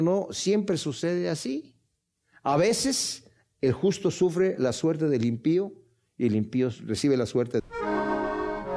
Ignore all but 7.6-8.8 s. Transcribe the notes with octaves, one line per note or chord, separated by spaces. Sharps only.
A#4
C#3 G#3 D#4 G#4
F#4
F#4
F#4
C#3 F#3